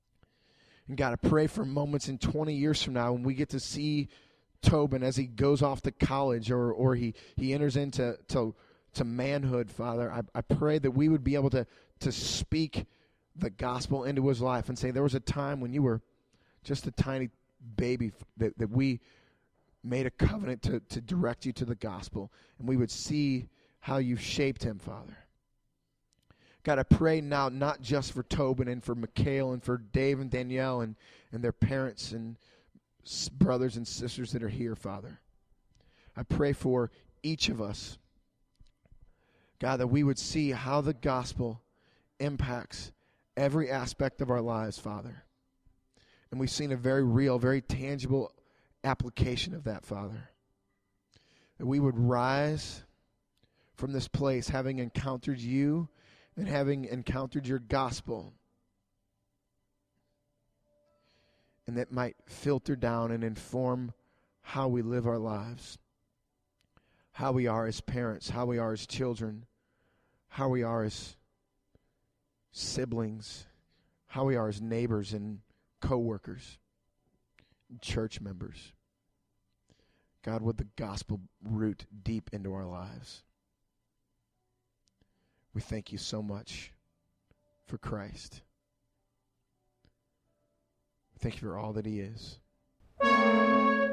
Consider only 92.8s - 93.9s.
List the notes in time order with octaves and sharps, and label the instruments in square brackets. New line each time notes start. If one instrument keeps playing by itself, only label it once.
[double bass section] A3 A#3 C4 [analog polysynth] C#5